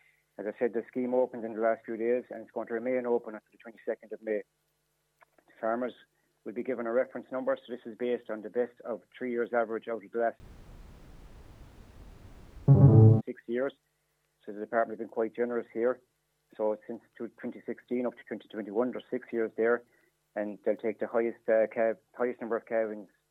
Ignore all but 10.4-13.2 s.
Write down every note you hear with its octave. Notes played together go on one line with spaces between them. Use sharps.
C#3
G2
C#3
A2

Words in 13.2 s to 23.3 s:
six years. So the department has been quite generous here. So since 2016 up to 2021, there's six years there, and they'll take the highest uh, highest number of calvings